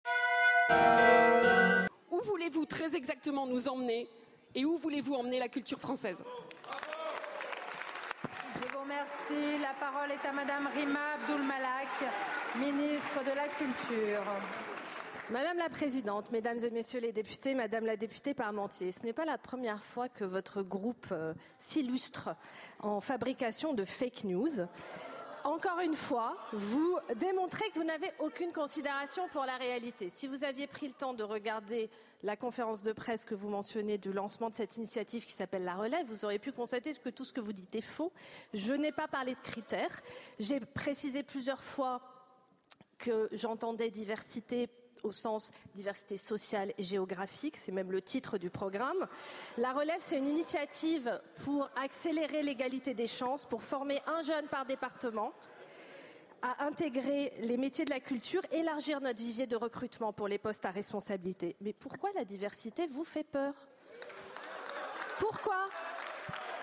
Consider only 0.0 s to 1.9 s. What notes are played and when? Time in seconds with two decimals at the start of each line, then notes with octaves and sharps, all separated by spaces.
0.06 B4 F5
0.69 B2 E3 A#3 G5 E6
0.97 A3 B4 E5
1.43 F#3 G4 F#6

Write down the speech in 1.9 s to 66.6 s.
où voulez-vous très exactement nous emmener et où voulez-vous emmener la culture française? Je vous remercie. La parole est à Madame Rima Abdul-Malak, ministre de la Culture. Madame la Présidente, Mesdames et Messieurs les députés, Madame la députée Parmentier, ce n'est pas la première fois que votre groupe euh, s'illustre en fabrication de fake news encore une fois, vous démontrez que vous n'avez aucune considération pour la réalité. Si vous aviez pris le temps de regarder la conférence de presse que vous mentionnez du lancement de cette initiative qui s'appelle La Relève, vous auriez pu constater que tout ce que vous dites est faux. Je n'ai pas parlé de critères. J'ai précisé plusieurs fois que j'entendais diversité au sens diversité sociale et géographique, c'est même le titre du programme. La relève, c'est une initiative pour accélérer l'égalité des chances, pour former un jeune par département à intégrer les métiers de la culture, élargir notre vivier de recrutement pour les postes à responsabilité. Mais pourquoi la diversité vous fait peur? Pourquoi?